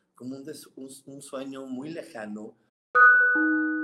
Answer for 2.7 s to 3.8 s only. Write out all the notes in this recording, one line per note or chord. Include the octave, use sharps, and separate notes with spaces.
B4 D#6 F#6
B4
D#4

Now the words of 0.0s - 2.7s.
como un, un, sueño muy lejano,